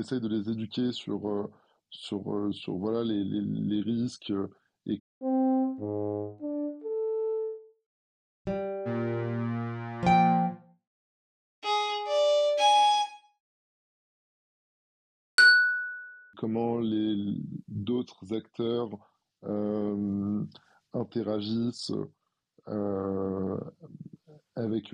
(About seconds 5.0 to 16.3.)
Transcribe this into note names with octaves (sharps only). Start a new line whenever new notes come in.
C4
G#2
D4
A4
G3
A#2
F3 G5
G#4
D5
G#5
F#6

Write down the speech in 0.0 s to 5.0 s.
essaye de les éduquer sur, euh, sur, euh, sur voilà, les, les, les risques euh, et